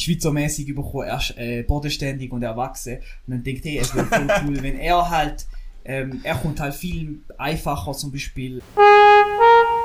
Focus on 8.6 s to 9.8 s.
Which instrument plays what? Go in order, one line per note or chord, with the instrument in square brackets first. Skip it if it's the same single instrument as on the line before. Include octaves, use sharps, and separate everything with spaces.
[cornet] G#4
A#4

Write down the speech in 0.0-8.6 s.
Schweizermäßig bekommen, er ist äh, bodenständig und erwachsen. Und dann denkt hey, es wäre voll cool, wenn er halt ähm, er kommt halt viel einfacher zum Beispiel